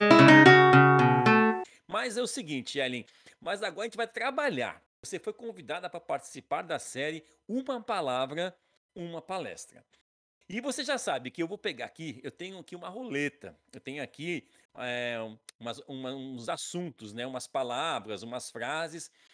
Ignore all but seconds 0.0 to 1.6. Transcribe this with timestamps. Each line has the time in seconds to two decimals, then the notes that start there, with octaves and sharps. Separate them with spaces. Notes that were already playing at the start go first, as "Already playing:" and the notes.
Already playing: G#3
0.11 E4
0.19 C#3
0.28 D#4
0.46 C#3 F#4
0.73 C#3
0.99 B2
1.26 A3